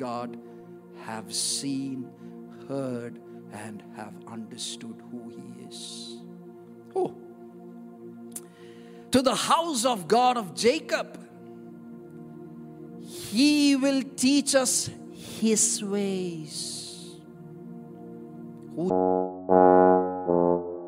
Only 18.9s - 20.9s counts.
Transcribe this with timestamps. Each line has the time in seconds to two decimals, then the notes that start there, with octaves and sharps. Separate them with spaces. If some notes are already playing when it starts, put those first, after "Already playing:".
Already playing: F#2
19.49 F#2
20.27 F2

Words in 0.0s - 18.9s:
God have seen, heard, and have understood who He is. Oh. To the house of God of Jacob, He will teach us His ways. Who